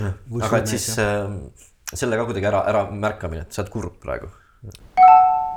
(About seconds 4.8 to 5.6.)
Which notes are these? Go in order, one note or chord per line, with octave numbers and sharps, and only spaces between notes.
F#5
E6
A5